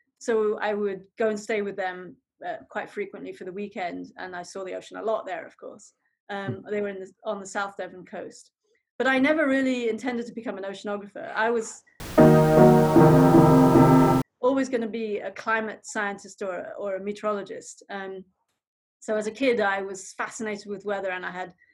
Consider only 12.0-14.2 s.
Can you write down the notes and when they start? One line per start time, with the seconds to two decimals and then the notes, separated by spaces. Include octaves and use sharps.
12.18 D#3 F#3 A#3 D#4
12.57 D#3 F#3 A#3 D#4
12.96 F2 C3 D#3
13.34 F2 C3 D#3
13.74 F2 C3 D#3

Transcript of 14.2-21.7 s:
always going to be a climate scientist or or a meteorologist. Um, so as a kid, I was fascinated with weather, and I had